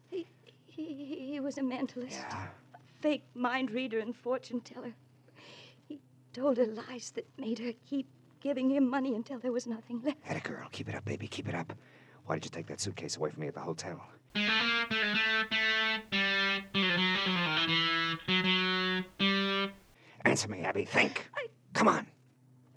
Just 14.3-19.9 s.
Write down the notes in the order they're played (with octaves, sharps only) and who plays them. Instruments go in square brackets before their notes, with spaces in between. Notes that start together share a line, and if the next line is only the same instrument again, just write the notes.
[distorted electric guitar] G#3
A3
A#3
A3
G#3
A3
A3
G3
G3
F#3
F3
F#3
G3
F#3
F3
D#3
E3
E3
F#3
F#3
G3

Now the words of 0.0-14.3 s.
He, he, he was a mentalist. Yeah. A Fake mind reader and fortune teller. He told her lies that made her keep giving him money until there was nothing left. Had a girl. Keep it up, baby, keep it up. Why did you take that suitcase away from me at the hotel?